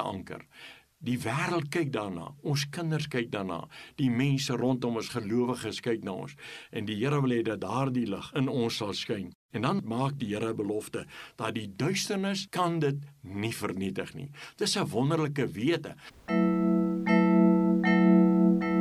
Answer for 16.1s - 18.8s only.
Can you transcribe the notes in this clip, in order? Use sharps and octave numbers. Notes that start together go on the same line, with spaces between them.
F#3 A3 E4 B4 E5
F#3 A3 E4 B4 E5
F#3 A3 E4 B4 E5
F#3 A3 E4 B4 E5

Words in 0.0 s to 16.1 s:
anker. Die wêreld kyk daarna, ons kinders kyk daarna, die mense rondom ons gelowiges kyk na ons en die Here wil hê dat daardie lig in ons sal skyn. En dan maak die Here belofte dat die duisternis kan dit nie vernietig nie. Dis 'n wonderlike wete.